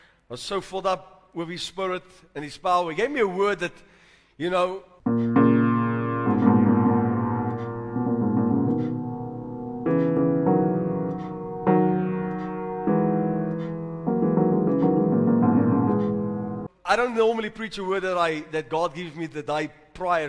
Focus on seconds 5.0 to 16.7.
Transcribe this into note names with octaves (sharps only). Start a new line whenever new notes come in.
A#2
A#2 C#3
G#2 B2
A#2
G#2 B2
A#2
A#2
B2
A#2
G#2
A#2
A#2 C#3
B2 D#3
C#3 E3
C#3 E3
D#3 F#3
D#3 F#3
E3 G#3
F#3 A#3
E3 G#3
D#3 F#3
E3 G#3
C#3 E3
D#3 F#3
E3 G#3
A#2
A#2
G#2 B2
A#2
A#2 C#3
E3 G#3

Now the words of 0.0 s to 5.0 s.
I was so filled up with His Spirit and His power. He gave me a word that, you know,